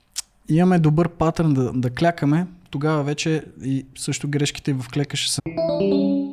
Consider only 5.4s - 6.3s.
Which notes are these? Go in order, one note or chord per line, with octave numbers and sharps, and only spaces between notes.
E3
E4
D4
G3
C#4